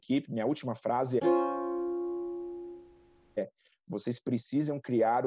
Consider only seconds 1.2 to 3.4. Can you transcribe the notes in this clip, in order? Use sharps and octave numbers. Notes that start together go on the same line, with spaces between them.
C#4 F4 C5